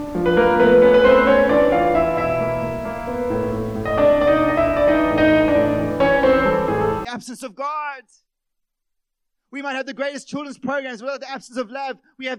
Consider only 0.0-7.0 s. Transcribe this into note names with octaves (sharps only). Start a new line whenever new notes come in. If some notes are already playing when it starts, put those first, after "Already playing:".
Already playing: D4
F3
B4
F3 A#3 A#4
A3 B3 B4
B3 C#4 B4
B4
A3 C4 C5
B3 C#4 C#5
E3 D4 D5
E3 F4 F5
E3 E4 E5
B2 E4 E5
A#3
A#3
A#3
B3
A2
A2
A2
D#5
C3 D4 D5
A#3 D5
D#4 D#5
D4
D#5
E4 E5
D4
D5
E3 D#4 D#5
A2
D#4 D#5
E3
D4 D5
A2
E3
E3 C#4 C#5
E3 C4 C5
G3 A4
A2 G#4
A4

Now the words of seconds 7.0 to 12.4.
absence of God. We might have the greatest children's programs, but without the absence of love, we have